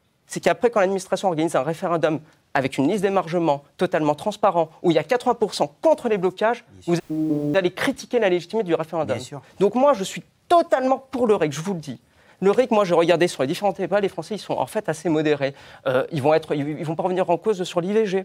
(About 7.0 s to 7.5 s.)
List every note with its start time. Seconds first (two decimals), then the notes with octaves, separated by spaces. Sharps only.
7.10 D#3
7.29 D3